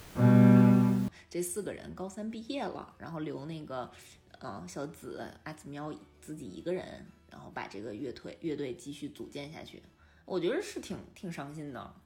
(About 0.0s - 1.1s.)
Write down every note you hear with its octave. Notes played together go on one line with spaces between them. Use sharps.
B2 G3